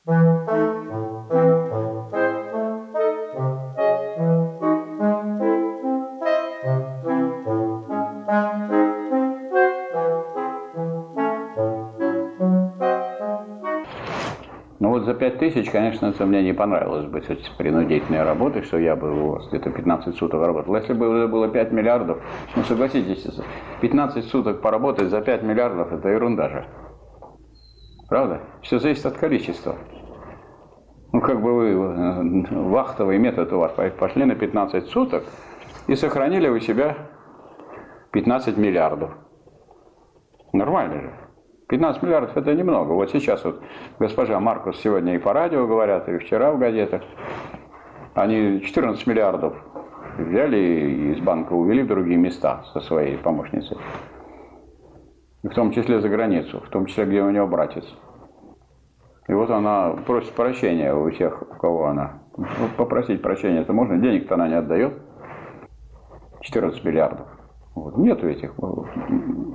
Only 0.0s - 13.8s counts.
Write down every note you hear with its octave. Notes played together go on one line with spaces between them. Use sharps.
E3
A3 D#4
A2
E3 C4
A2
G#3 C4 E4 C5
A3
D#4 A4 D#5
C3
F#3 C#4 G#4 D#5
E3
G#3 D#4 F#4
G#3
C4 E4 A4
C4
E4 C5 D#5
C3
E3 C4 E4
A2
G#3 C#4
G#3
C4 D#4 G#4
C4
F#4 C5
E3
C4 E4 G#4
E3
A3 C#4
A2
F#3 C#4 E4
F#3
C4 F#4 C5 D#5
G#3
D#4 F#4